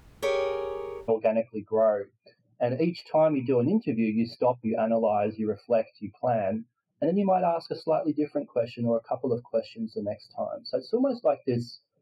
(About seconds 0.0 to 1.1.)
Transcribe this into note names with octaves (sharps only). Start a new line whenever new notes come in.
G4 G#4 A#4 C#5